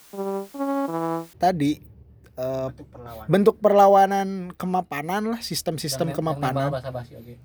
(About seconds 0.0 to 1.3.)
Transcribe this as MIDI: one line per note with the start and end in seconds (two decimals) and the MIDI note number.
0.13 0.40 55
0.55 0.85 61
0.88 1.20 52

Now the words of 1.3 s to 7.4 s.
tadi eh, Bentuk perlawanan. bentuk perlawanan kemapanan lah sistem-sistem kemapanan. bahasa basi oke.